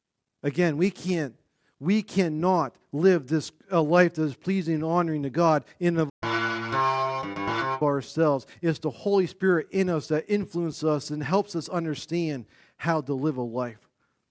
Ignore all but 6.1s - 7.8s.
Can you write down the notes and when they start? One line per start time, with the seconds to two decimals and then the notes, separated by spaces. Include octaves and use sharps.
6.23 A2
6.72 C3
7.23 G2
7.36 G2
7.47 A2
7.61 C3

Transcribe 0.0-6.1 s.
Again, we can't we cannot live this a life that is pleasing and honoring to God in of